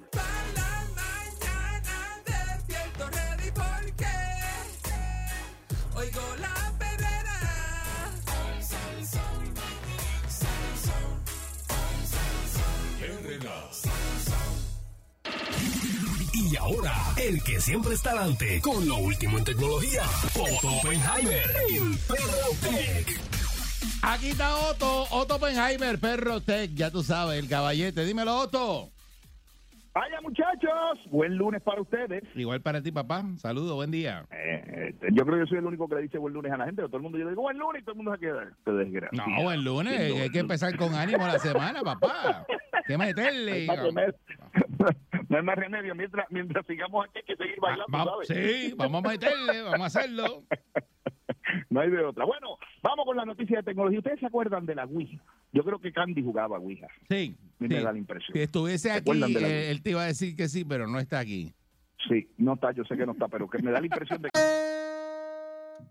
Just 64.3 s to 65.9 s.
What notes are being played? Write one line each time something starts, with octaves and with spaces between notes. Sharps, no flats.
D#4 D#5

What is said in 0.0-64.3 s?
Para la mañana despierto ready porque oigo la perrera. Y ahora, el que siempre está adelante con lo último en tecnología, Otto Oppenheimer, el Perro Tech. Aquí está Otto, Otto Oppenheimer, Perro Tech, ya tú sabes, el caballete. Dímelo, Otto. Vaya muchachos, buen lunes para ustedes. Igual para ti, papá. Saludos, buen día. Eh, eh, yo creo que yo soy el único que le dice buen lunes a la gente, pero todo el mundo yo le digo buen lunes y todo el mundo se queda. Desgracia. No, buen lunes. Hay que empezar con ánimo la semana, papá. Que meterle. No hay más remedio. Mientras, mientras sigamos aquí hay que seguir bailando, Va- ¿sabes? sí, vamos a meterle, vamos a hacerlo. No hay de otra. Bueno, vamos con la noticia de tecnología. ¿Ustedes se acuerdan de la Ouija? Yo creo que Candy jugaba Ouija. Sí. A mí sí. me da la impresión. Si estuviese ¿Se aquí, eh, él te iba a decir que sí, pero no está aquí. Sí, no está, yo sé que no está, pero que me da la impresión de